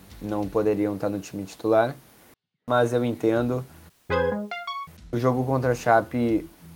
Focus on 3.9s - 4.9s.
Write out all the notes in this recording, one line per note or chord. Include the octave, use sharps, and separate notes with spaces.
F2 G#4 B4 C5 G#6
G#3
F5
C#6